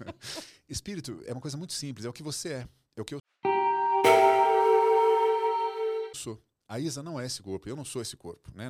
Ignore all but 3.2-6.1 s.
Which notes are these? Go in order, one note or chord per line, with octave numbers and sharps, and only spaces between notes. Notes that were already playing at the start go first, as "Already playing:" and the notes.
G4 A#5
G4 A4 A#4 E5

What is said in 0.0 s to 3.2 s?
espírito é uma coisa muito simples, é o que você é, é o que eu